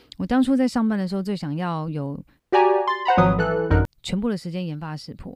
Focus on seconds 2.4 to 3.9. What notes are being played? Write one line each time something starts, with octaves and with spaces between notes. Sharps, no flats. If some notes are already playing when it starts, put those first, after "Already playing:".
F#4 G4 D5 G#5 A#5
C6 A6
C5 F#5 A#5 B5
G#1 F3 F#3 B4 D#6
E3 A4 F#6
A1 F#2 D3 D#4 A#4 F#6